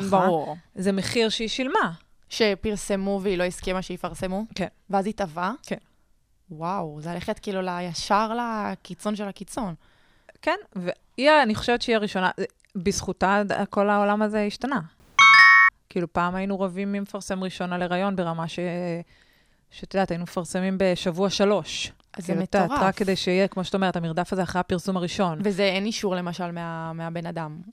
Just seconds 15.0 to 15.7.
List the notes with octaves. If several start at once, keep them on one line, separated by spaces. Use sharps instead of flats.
C#6 E6 G6 C#7
A6
A#6